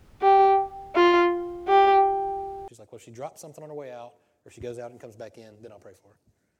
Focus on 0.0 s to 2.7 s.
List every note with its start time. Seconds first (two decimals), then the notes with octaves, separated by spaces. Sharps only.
0.22 G4
0.95 F4
1.68 G4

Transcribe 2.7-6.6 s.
She's like, well, she dropped something on her way out, or she goes out and comes back in, then I'll pray for her.